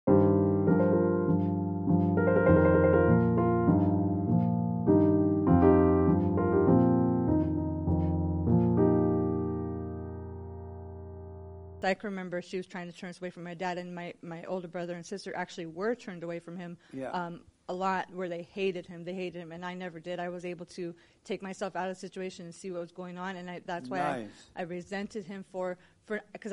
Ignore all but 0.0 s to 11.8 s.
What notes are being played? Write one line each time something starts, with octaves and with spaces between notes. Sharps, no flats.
G2 D#3 G4 C5
G2 F3 A#4
C5
F4 A#4
G2 F3
G2 F3
A#4
C5
A#4
F2 D#3 C5
A#4
C5
A#4
C5
F4 A#4
A#2 F3
F4 A#4
G2 F3 D#4
A#2 F3
G2 D#3 D#4 G4
F2 F3 C4 F4
D#4 G4
G2 F3
F4 A#4
D#4 G4
A#2 F3 C4 F4
F2 D#3 D#4
D#4
D#4
F2 D#3
A#2 F3
D#4 G4